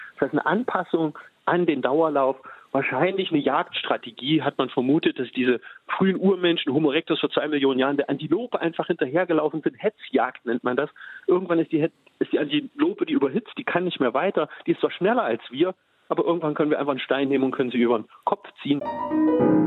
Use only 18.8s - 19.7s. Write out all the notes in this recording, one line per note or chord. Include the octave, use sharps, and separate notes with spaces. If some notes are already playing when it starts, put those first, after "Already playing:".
D5 A#5
B5
D#4
B4
A#2 D#3 F3 G#3 C#4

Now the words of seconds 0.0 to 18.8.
Das heißt, eine Anpassung an den Dauerlauf, wahrscheinlich eine Jagdstrategie, hat man vermutet, dass diese frühen Urmenschen, Homo erectus vor zwei Millionen Jahren, der Antilope einfach hinterhergelaufen sind. Hetzjagd nennt man das. Irgendwann ist die, ist die Antilope, die überhitzt, die kann nicht mehr weiter. Die ist zwar schneller als wir, aber irgendwann können wir einfach einen Stein nehmen und können sie über den Kopf ziehen,